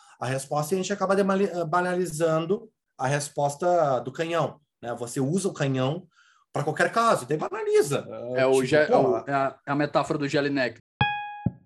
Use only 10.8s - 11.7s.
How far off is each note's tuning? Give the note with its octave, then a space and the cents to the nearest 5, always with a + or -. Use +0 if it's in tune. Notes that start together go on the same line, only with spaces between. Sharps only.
G#5 -5